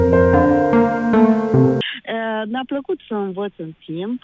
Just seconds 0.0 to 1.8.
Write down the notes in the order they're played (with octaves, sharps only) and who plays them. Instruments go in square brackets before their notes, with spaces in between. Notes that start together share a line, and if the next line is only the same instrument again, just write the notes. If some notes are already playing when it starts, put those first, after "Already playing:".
Already playing: [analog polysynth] F2 [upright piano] A#4 C5
[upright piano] C5
[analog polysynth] D3 [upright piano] F5
[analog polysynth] A#3
A3
C3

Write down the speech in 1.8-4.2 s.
Uh, Mi-a plăcut să învăț în timp,